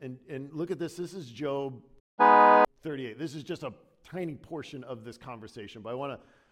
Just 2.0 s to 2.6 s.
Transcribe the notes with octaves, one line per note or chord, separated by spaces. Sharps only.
G#3 B3 D#4 B4 G#5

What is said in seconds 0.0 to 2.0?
And, and look at this. This is Job